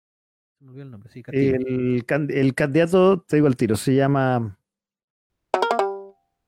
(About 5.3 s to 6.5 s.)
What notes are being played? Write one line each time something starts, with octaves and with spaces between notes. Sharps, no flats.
F#3
A#4
A#3
G3